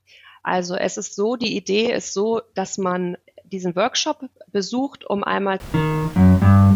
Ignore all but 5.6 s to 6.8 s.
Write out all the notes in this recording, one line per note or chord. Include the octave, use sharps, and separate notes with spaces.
D#3
F#2
G2